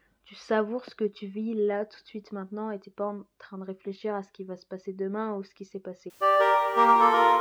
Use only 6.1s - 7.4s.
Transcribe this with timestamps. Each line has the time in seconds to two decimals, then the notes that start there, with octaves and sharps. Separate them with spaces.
6.21 G4 D5
6.40 G4 A#4
6.58 G4
6.76 A#3 A#4
6.88 A#4
6.95 F4
7.00 A4
7.13 F4 A#4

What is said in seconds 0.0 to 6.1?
tu savoures ce que tu vis là tout de suite maintenant et t'es pas en train de réfléchir à ce qui va se passer demain ou ce qui s'est passé